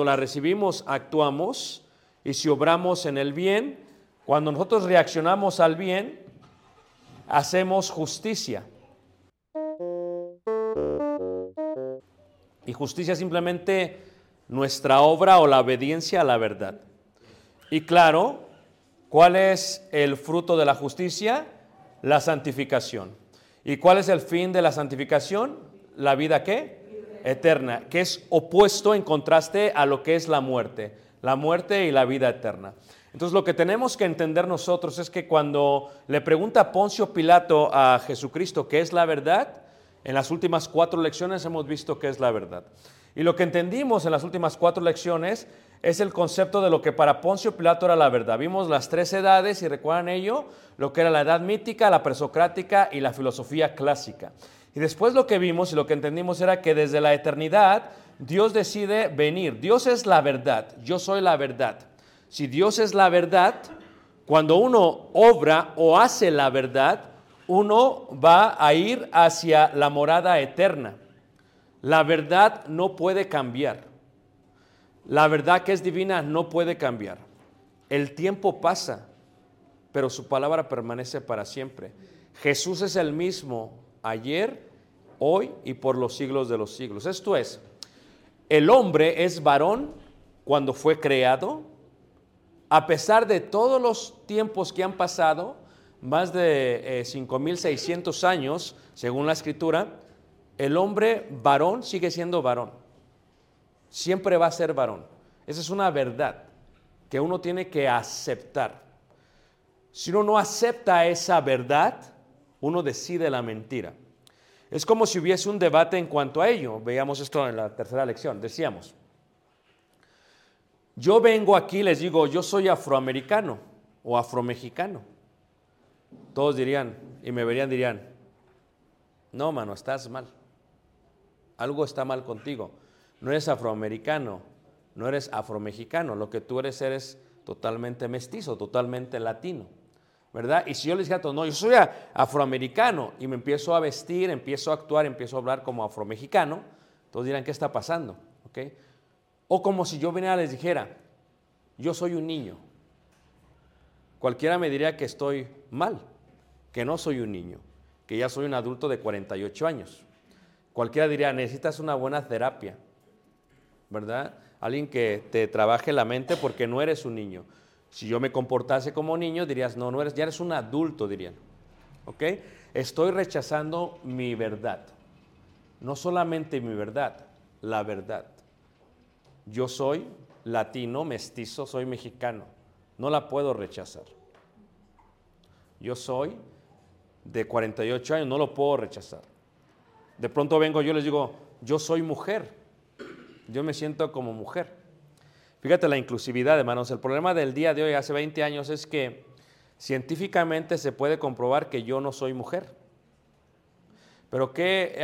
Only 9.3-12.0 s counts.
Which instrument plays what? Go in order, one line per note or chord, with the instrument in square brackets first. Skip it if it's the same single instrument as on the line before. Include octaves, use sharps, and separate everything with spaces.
[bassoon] D#4
F3
A3
D2
D4
F#2
D#4
C3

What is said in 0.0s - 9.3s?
la recibimos actuamos y si obramos en el bien, cuando nosotros reaccionamos al bien, hacemos justicia.